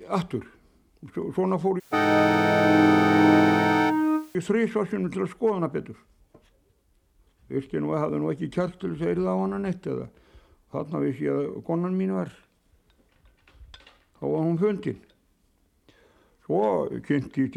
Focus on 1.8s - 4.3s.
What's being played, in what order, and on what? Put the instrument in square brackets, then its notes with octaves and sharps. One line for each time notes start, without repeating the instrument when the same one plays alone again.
[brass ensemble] G#2 C3 E3 [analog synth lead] D#4 [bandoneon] A4 F#5 G5